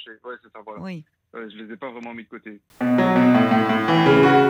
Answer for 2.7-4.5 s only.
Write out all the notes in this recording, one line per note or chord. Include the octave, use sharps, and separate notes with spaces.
B2
F#3
B2
A2
A2
A2
E3
C#3
F#4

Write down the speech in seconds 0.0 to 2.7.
Ouais, c'est ça. Voilà. Oui. Euh, je les ai pas vraiment mis de côté.